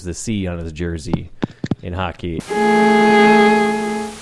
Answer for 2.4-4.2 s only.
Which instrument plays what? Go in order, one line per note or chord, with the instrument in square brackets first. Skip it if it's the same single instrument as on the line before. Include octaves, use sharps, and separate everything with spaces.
[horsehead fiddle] A3 G#4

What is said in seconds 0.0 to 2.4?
the C on his jersey in hockey,